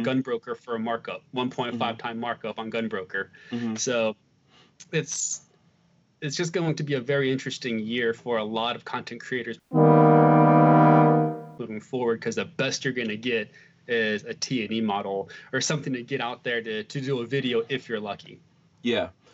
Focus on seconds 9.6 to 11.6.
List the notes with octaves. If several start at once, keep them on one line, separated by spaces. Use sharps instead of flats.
D#3 G3 A#3 B3